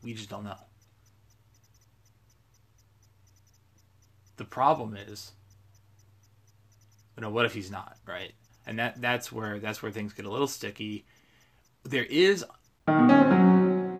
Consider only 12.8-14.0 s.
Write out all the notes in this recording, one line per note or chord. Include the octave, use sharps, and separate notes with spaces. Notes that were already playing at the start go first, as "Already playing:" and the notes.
D#3
B2
C#4
C4
F#3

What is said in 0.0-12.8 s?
We just don't know. The problem is, you know, what if he's not right? And that that's where that's where things get a little sticky there is